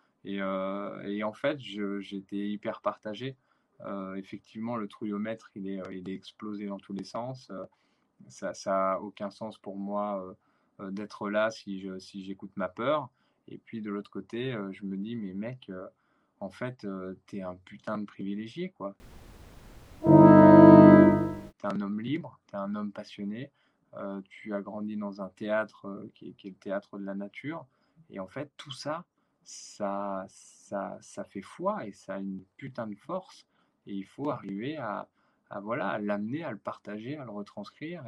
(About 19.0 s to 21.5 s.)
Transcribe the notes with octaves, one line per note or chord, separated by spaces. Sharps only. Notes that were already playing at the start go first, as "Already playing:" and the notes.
G1 D#4 E4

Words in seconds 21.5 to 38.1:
T'es un homme libre, t'es un homme passionné. Tu as grandi dans un théâtre qui, est, le théâtre de la nature. Et en fait, tout ça, ça, ça, ça fait foi et ça a une putain de force. Et il faut arriver à, à voilà, à l'amener, à le partager, à le retranscrire.